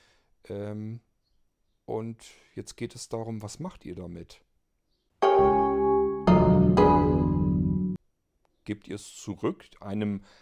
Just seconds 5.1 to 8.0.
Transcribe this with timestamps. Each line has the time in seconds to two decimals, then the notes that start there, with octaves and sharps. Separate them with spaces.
5.22 G4 A#4 C#5 G5 G#5 C#6
5.39 C#2
6.27 E1 D2 F3 F#3 D4 D#4 F4
6.77 G1 E2 D4 G#4 B4 C5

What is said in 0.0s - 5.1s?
Ähm, und jetzt geht es darum, was macht ihr damit?